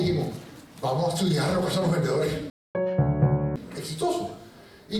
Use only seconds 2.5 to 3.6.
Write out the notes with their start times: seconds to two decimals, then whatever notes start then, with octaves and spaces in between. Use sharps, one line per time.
2.75 F#3 C#5
2.98 D2
3.22 D2